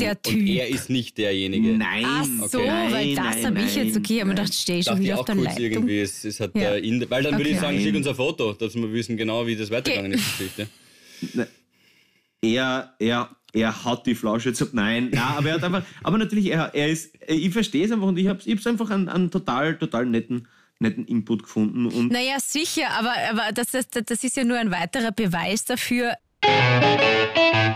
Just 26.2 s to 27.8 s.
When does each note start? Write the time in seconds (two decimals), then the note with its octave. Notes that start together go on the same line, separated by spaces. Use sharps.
26.44 C4 G#4
26.59 B2
26.81 D4 G#4
26.99 A4 C#5
27.37 E4
27.53 A2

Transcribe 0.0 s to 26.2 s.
der Typ. Und er ist nicht derjenige. Nein. Ach so, okay. weil das habe ich jetzt, okay, aber ich dachte, stehe schon wieder auf der Leitung. Irgendwie, es, es hat ja. in, weil dann okay. würde ich sagen, schick uns ein Foto, dass wir wissen genau, wie das weitergegangen ist, Geschichte. Er, er, er hat die Flasche zu. Nein, nein, aber er hat einfach, aber natürlich, er, er ist, ich verstehe es einfach und ich habe es einfach einen, einen total, total netten netten Input gefunden. Und naja, sicher, aber, aber das, das, das ist ja nur ein weiterer Beweis dafür,